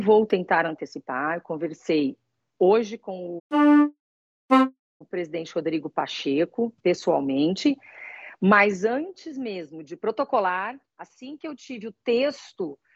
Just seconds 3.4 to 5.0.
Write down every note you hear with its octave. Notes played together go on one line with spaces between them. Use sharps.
D4
C4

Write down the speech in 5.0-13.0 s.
o presidente Rodrigo Pacheco, pessoalmente, mas antes mesmo de protocolar, assim que eu tive o texto,